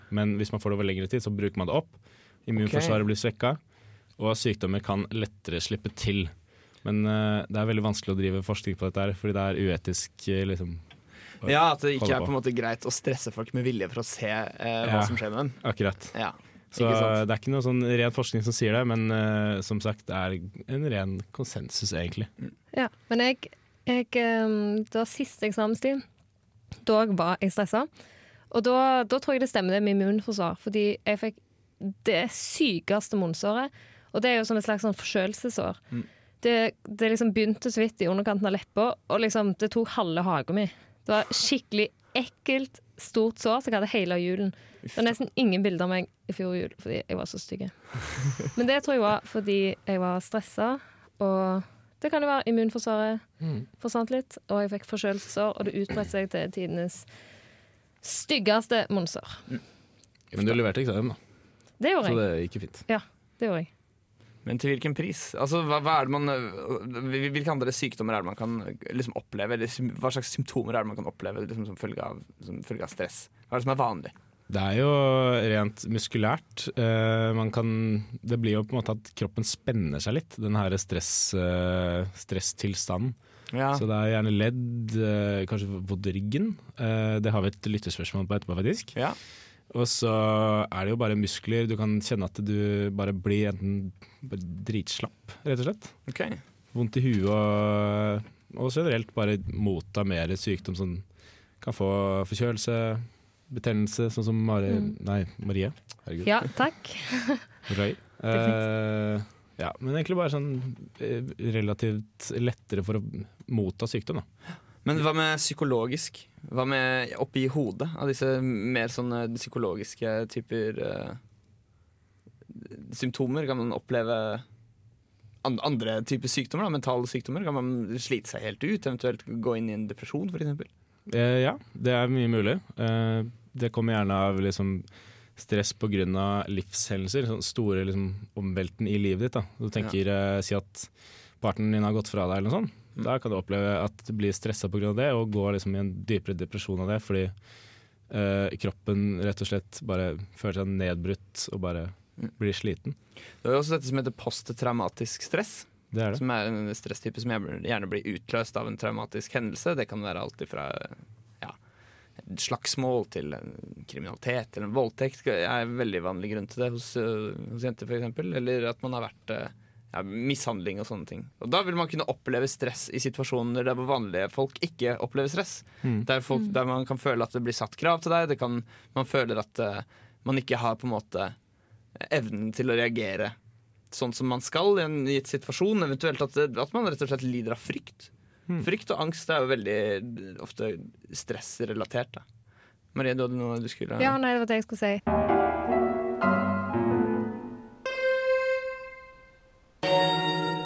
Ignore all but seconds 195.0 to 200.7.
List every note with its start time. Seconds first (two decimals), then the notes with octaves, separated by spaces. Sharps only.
195.07 D#2 D#5 G#5
195.28 E4 G4 D5 F5 F#5 G#5
195.68 A#3 F#4 E5
196.21 G2 C#5 E5 C6 D#6 F6
196.69 A#2 G#5
196.91 A3 B3
197.86 C5
199.83 D#3 E3 F#3 A#4 A#5